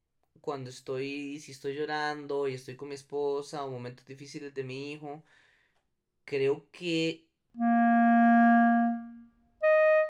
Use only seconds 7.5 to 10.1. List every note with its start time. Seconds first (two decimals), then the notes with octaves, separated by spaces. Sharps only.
7.57 A#3
9.63 D#5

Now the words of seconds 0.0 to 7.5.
cuando estoy, si estoy llorando y estoy con mi esposa o momentos difíciles de mi hijo, creo que,